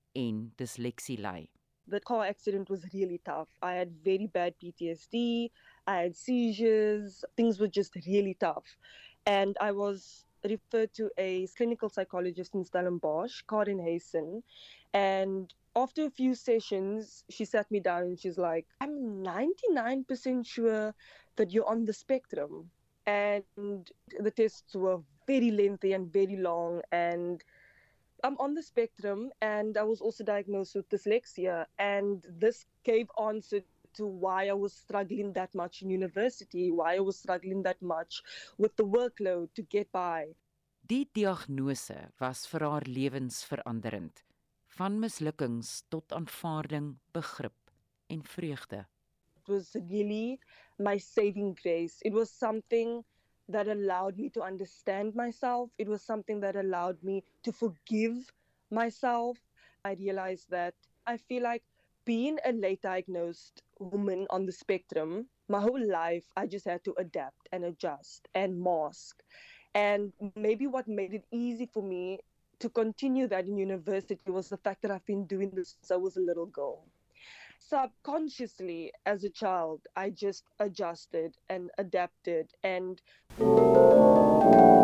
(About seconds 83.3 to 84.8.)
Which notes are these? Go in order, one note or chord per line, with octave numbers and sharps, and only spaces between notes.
C2 C3 F#3 A3 A4
A#4
C5
D2 C3 D#3 A3 D5
D#5
A#1 A2 G3 G5
G5
F#5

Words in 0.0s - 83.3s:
en disleksie ly. The car accident was really tough. I had very bad PTSD, I had seizures, things were just really tough. And I was referred to a clinical psychologist in Stellenbosch, Karin Haysen, and after a few sessions, she sat me down and she's like, I'm 99% sure that you're on the spectrum. And the tests were very lengthy and very long. And I'm on the spectrum, and I was also diagnosed with dyslexia. And this gave answer to why I was struggling that much in university, why I was struggling that much with the workload to get by. Die diagnose was vir haar lewensveranderend van mislukkings tot aanvaarding, begrip en vreugde. It was really my saving grace. It was something that allowed me to understand myself. It was something that allowed me to forgive myself. I realized that I feel like being a late diagnosed woman on the spectrum, my whole life I just had to adapt and adjust and mask. And maybe what made it easy for me to continue that in university was the fact that I've been doing this since I was a little girl. Subconsciously, as a child, I just adjusted and adapted and